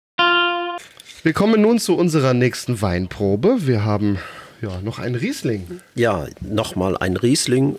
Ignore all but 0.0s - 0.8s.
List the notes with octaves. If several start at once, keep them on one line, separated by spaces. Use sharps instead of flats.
F4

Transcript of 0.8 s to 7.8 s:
Wir kommen nun zu unserer nächsten Weinprobe. Wir haben ja noch einen Riesling. Ja, nochmal ein Riesling.